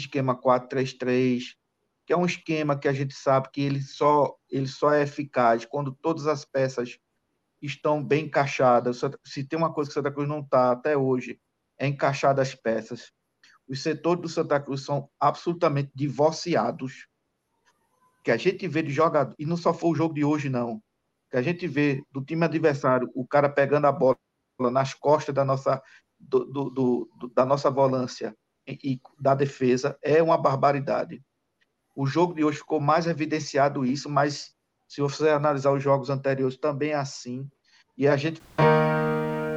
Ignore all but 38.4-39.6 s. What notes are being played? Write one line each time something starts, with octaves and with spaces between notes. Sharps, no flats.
D#3 A#3 D#4 A#4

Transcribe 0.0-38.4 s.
esquema 4-3-3, que é um esquema que a gente sabe que ele só, ele só é eficaz quando todas as peças estão bem encaixadas. Se tem uma coisa que Santa Cruz não está até hoje, é encaixar as peças. Os setores do Santa Cruz são absolutamente divorciados. Que a gente vê de jogador, e não só foi o jogo de hoje, não. Que a gente vê do time adversário, o cara pegando a bola nas costas da nossa, do, do, do, da nossa volância e, e da defesa, é uma barbaridade. O jogo de hoje ficou mais evidenciado isso, mas se você analisar os jogos anteriores, também é assim. E a gente